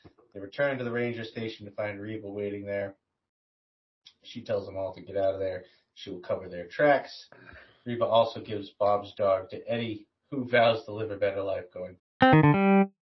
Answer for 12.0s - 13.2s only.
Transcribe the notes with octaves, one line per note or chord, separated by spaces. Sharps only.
C4
D#3
D3
G3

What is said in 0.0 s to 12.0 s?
They return to the ranger station to find Reba waiting there. She tells them all to get out of there. She will cover their tracks. Reba also gives Bob's dog to Eddie, who vows to live a better life going